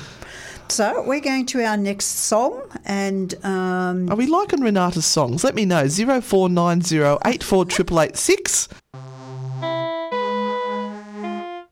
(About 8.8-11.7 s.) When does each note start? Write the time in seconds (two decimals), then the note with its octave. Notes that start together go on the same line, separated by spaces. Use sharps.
8.94 C3
9.62 E4
10.12 G#3 B4
11.23 F4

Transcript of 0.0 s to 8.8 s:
Mm. So we're going to our next song, and um, Are we liking Renata's songs? Let me know. 0490 848886.